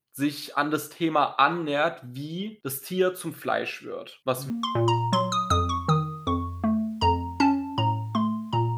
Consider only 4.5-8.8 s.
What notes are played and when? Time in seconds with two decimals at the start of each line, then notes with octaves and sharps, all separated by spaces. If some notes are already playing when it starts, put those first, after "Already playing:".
Already playing: A#3
4.63 C6
4.75 A#2
4.88 A#5
5.12 F#3 C6
5.32 D#6
5.50 F2 D#6
5.69 C#6
5.88 D#3 D#6
6.27 F2 C#6
6.64 A3
7.01 F2 A#5
7.40 C#4 A5
7.78 A2 A#5
8.15 A3 C6
8.53 A#2 A#5